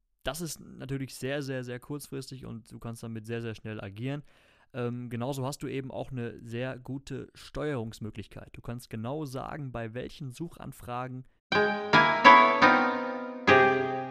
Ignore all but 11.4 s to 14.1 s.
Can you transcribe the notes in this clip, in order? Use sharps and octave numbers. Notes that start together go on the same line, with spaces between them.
G#3 G5
A#3 E4 G#5
B3 E4 A4 C#5 E5
B3 C4 D#4 F4
C3 G4 G#4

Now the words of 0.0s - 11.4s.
das ist natürlich sehr, sehr, sehr kurzfristig und du kannst damit sehr, sehr schnell agieren. Ähm, genauso hast du eben auch eine sehr gute Steuerungsmöglichkeit. Du kannst genau sagen, bei welchen Suchanfragen